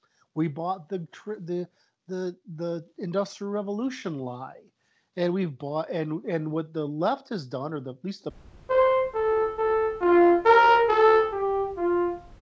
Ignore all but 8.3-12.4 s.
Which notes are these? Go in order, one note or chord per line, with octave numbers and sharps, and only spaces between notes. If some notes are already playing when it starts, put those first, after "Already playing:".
C5
A4
A4
F4
A#4
A4
G4
F4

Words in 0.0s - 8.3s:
We bought the the the the industrial revolution lie. And we've bought and and what the left has done or the, at least the